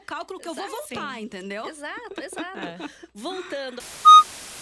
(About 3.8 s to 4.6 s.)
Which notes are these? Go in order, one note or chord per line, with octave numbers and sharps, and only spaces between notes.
D#6